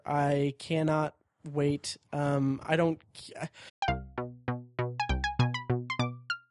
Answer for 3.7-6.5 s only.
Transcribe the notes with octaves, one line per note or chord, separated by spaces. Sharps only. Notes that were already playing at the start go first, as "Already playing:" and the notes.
G5
C2 F5
B2
B2
B2
G#5
C2 G5
G#5
B2 G#5
B5
B2
C6
B2 D6
F6